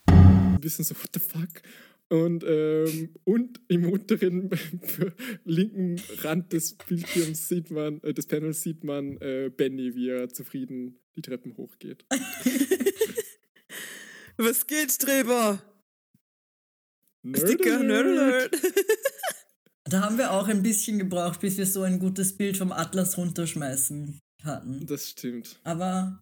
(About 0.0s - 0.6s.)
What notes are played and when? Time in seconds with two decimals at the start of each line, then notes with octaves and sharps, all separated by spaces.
0.08 F#2